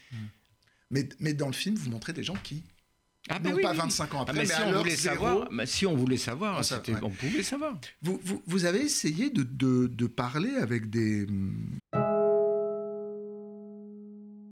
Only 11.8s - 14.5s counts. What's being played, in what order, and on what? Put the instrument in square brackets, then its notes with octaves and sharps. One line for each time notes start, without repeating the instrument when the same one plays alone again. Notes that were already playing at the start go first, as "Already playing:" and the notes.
[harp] G#3 E5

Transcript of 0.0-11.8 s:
Mm. Mais, mais dans le film, vous montrez des gens qui ah ben non, pas 25 ans après, ah, mais, si, on voulait savoir, si on voulait savoir, on pouvait savoir. Vous, vous, vous avez essayé de, de, de, parler avec des,